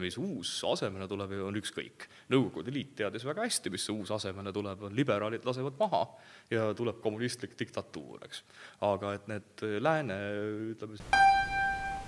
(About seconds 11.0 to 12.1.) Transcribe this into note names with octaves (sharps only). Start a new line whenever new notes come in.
G5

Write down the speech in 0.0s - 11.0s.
mis uus asemele tuleb, on ükskõik. Nõukogude Liit teadis väga hästi, mis uus asemele tuleb, liberaalid lasevad maha ja tuleb kommunistlik diktatuur, eks. aga et need lääne, ütleme